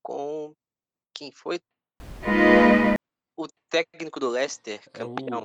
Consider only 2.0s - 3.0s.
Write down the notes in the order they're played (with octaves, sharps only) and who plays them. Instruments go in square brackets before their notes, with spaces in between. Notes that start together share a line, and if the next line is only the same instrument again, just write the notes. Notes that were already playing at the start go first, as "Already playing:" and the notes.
[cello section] G#3 A#3 D#4 F4 B4 D#5